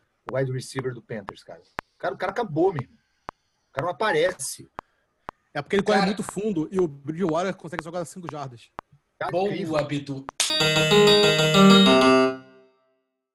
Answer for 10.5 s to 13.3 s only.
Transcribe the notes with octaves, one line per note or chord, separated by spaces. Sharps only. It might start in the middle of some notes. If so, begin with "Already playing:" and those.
Already playing: D#4
D#3
D#3
G#3
D#4
D#3
D#3
G3
A#3
C3
C3